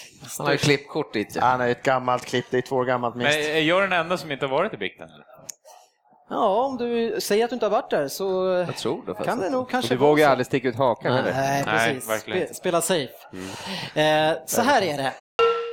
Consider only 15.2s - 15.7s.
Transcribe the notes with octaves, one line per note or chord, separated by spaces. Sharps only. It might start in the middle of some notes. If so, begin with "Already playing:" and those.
A#4